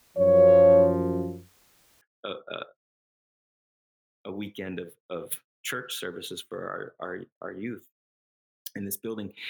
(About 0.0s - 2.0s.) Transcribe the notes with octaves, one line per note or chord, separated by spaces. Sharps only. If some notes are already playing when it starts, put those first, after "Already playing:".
F#2 F3 C#5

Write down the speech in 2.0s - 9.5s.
a, a, a weekend of of church services for our our, our youth in this building